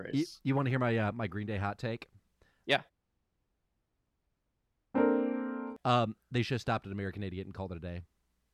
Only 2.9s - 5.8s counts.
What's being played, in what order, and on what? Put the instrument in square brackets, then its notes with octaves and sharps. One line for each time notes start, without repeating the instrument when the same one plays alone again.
[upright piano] A#3 C4 D4 A4 A#4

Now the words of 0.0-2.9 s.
You, you want to hear my uh, my Green Day hot take? Yeah.